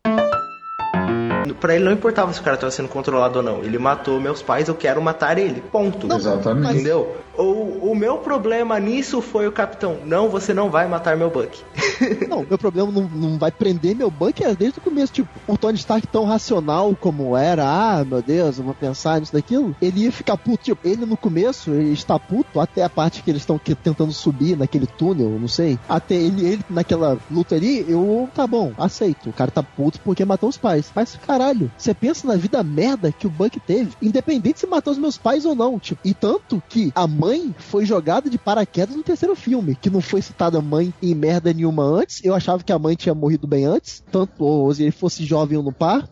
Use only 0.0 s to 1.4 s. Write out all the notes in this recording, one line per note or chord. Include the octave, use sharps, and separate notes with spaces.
A3
D5
E6
A5
F#2
A#2
F#1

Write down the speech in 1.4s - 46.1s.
Pra ele não importava se o cara tava sendo controlado ou não. Ele matou meus pais, eu quero matar ele. Ponto. Não, Exatamente. Entendeu? O, meu problema nisso foi o capitão. Não, você não vai matar meu Buck. Não, meu problema não, não vai prender meu Buck é desde o começo. Tipo, o Tony Stark tão racional como era, ah, meu Deus, eu vou pensar nisso daquilo. Ele ia ficar puto. Tipo, ele no começo, ele está puto até a parte que eles estão tentando subir naquele túnel, não sei. Até ele, ele naquela luta ali, eu, tá bom, aceito. O cara tá puto porque matou os pais. Mas, caralho, você pensa na vida merda que o Buck teve, independente se matou os meus pais ou não. Tipo, e tanto que a mãe foi jogada de paraquedas no terceiro filme, que não foi citada mãe em merda nenhuma antes. Eu achava que a mãe tinha morrido bem antes, tanto ou se ele fosse jovem ou no par.